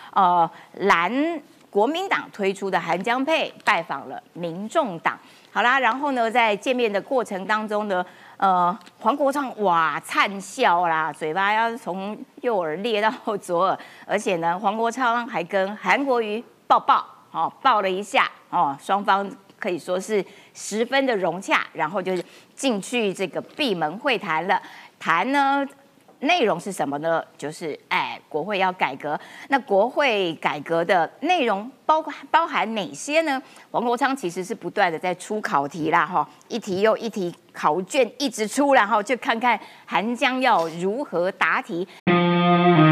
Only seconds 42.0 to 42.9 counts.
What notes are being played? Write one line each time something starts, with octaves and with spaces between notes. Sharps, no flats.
F3
D#3